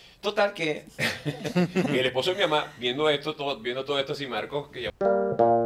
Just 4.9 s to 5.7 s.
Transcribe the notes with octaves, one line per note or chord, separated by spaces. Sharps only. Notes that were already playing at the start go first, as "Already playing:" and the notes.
G3 A#3
A#2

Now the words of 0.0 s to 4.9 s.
Total que el esposo de mi mamá, viendo esto, todo, viendo todo esto así, Marcos, que ya